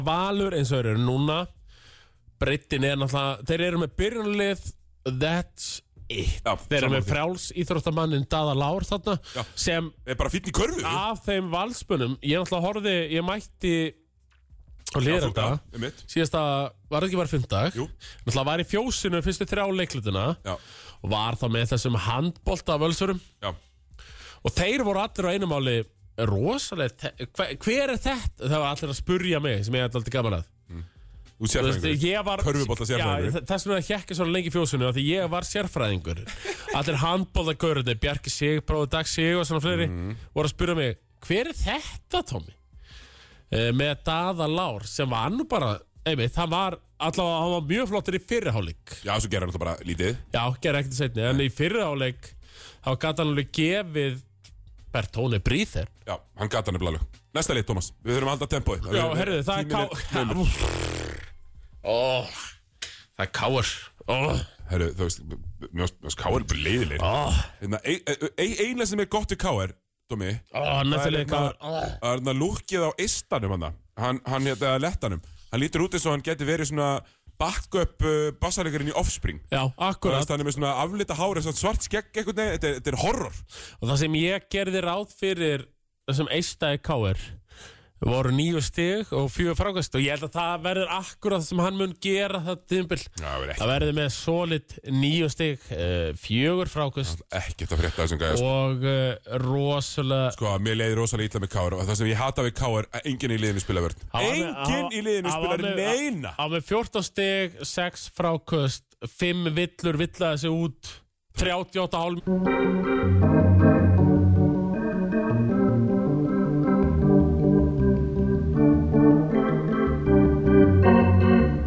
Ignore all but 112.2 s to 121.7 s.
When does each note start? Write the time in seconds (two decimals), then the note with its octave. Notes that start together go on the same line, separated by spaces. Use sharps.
112.27 F#3
112.45 C4 G4 A#4
112.64 F#3
112.84 C4 G4 A#4
113.03 F#2
113.21 D#3 A3 C4 D#4
113.40 F#2
113.59 D#3 A3 C4 D#4
113.79 F#2
113.98 D3 F#3
114.16 F#2
114.36 D3 F#3
114.55 F#3
114.74 A3 D#4
114.93 F#3
115.12 A3 D#4
115.30 A#2
115.49 G3 C4
115.68 A#2
115.88 G3 C4
116.07 D3
116.25 G3 C4
116.45 D3
116.63 G3 C4
116.83 D#2
117.02 D3 G3
117.20 D#2
117.40 D3 G3
117.59 D2
117.78 C3 G3
117.97 D2
118.16 C3 G3
118.35 D#2
118.53 D3 A3 D4
118.73 D#2
118.92 D3 A3 D4
119.11 D#3
119.30 A3 C4 G4
119.49 D#3
119.68 A3 C4 G4
119.87 D2
120.06 C3 G3 D4 G4
120.25 D2
120.44 C3 G3 D4 G4
120.63 F#2
120.83 F#3 A#3 F#4 C5
121.01 F#2
121.21 F#3 A#3 F#4 C5
121.40 D2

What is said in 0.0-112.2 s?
að Valur eins og eru núna Breytin er náttúrulega Þeir eru með byrjunlið That's it. Já, Þeir eru með því. frjáls íþróttamannin Dada Lár þarna Já. Sem Er bara fýtn í körfu. af þeim valspunum Ég náttúrulega horfði Ég mætti og liður þetta. mitt síðasta, var það ekki bara fymdag Jú. náttúrulega var í fjósinu fyrstu þrjá leiklutina. Og var þá með þessum handbolta völsurum og þeir voru allir á einu máli rosalega, hver er þetta? Það var allir að spurja mig sem ég ætla alltaf gaman að þú sérfræðingur. Körfubolta sérfræðingur. Þess vegna hjekki svona lengi af Því ég var sérfræðingur. Allir handbóltagörði, Bjarki Sig, Bróði Dag Sig og svona fleiri Mhm. voru að spyrja mig Hver er þetta, Tómi? E, með Daða Lár sem var nú bara einmitt, hann var allavega, hann var mjög flottur í fyrirháleik Já, svo gerir hann alltaf bara lítið. Já, gerði ekkert setni En í fyrirháleik þá gæti hann alveg gefið Bertóni Bríþer Já, hann gata nefnilega alveg. Næsta lið, Tómas, við þurfum að halda tempóið. Já, herruðu, það er ká... Ó, það er káur Ó, Herru, þú veist, mér finnst K.R. bara leiðilegir Hérna, ein- ein- Eina sem er gott við K.R. Dómi næsta leik káur Það er hérna lúkið á istanum hann. Hann, hann hérna, lettanum. Hann lítur út eins og hann geti verið svona Backup uh, bassarleikarinn í Offspring. Já, akkurat. Hann er með svona aflita hári Svart skegg veginn. Þetta er- er horror. Og það sem ég gerði ráð fyrir þessum eistæði káir voru nýju stig og fjögur frákast og ég held að það verður akkurat sem hann mun gera það tímbil það verður með solid nýju stig uh, fjögur frákast. Ekkert að frétta þessum gæðast og uh, rosalega Sko, mér leiði rosalega illa með K.R. og Það sem ég hata við K.R. að enginn í liðinu spila vörn. Með- Enginn í liðinu spila með- neina. á með 14 stig 6 frákast 5 villur villaði sig út 38,5